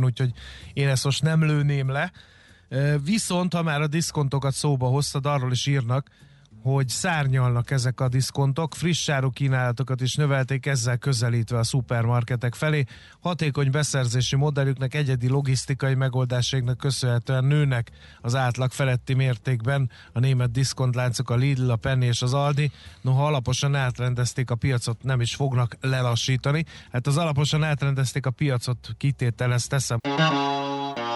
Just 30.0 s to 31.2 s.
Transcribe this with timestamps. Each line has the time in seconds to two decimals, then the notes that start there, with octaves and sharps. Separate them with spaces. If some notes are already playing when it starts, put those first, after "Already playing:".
30.05 C#3
30.17 D#3
30.30 C#3
30.96 A#2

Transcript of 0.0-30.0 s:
úgyhogy én ezt most nem lőném le. Viszont, ha már a diszkontokat szóba hoztad, arról is írnak, hogy szárnyalnak ezek a diszkontok, friss áru kínálatokat is növelték, ezzel közelítve a szupermarketek felé. Hatékony beszerzési modellüknek, egyedi logisztikai megoldásaiknak köszönhetően nőnek az átlag feletti mértékben a német diszkontláncok, a Lidl, a Penny és az Aldi. Noha alaposan átrendezték a piacot, nem is fognak lelassítani. Hát az alaposan átrendezték a piacot, kitételez teszem